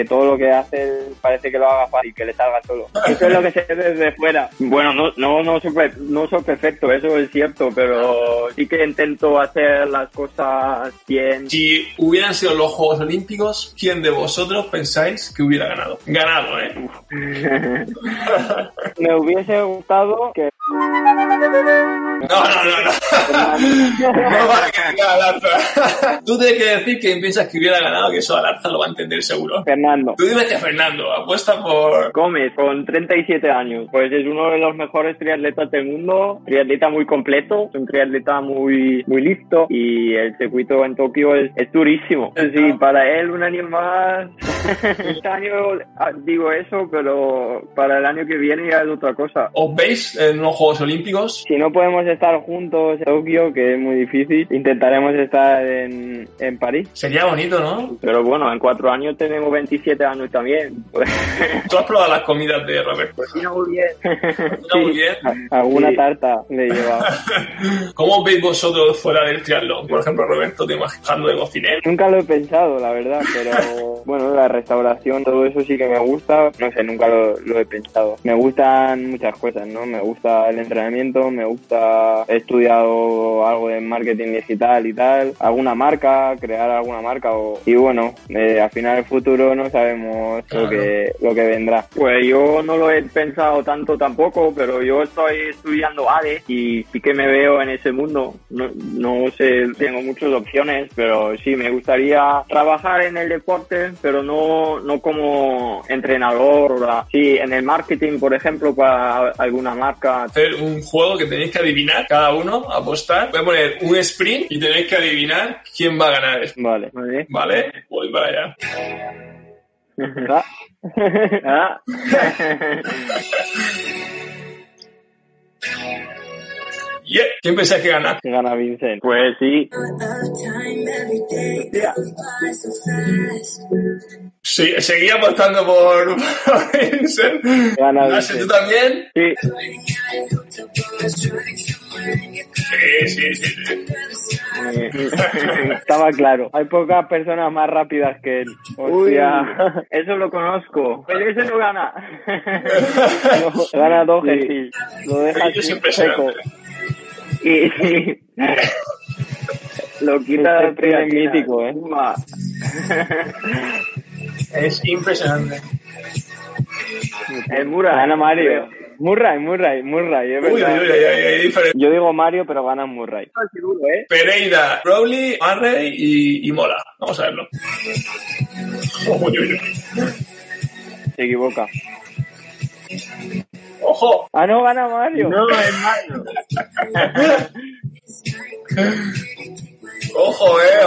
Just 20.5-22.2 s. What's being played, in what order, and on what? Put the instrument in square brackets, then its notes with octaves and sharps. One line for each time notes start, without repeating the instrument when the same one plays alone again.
[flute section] D#6
D4 F#4 A#4 D6
C6
B5
G#5
G5
G5
D5
C#5
D5